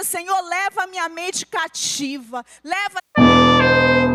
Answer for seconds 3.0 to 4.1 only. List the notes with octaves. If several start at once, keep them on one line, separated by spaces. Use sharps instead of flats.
E1 E2 B2 D5
C5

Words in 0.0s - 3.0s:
Senhor, leva a minha mente cativa, leva